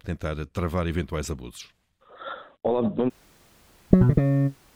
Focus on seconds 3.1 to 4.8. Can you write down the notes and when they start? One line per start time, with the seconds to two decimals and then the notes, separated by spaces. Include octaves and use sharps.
3.93 F#3
4.01 B2
4.09 D3
4.17 C#3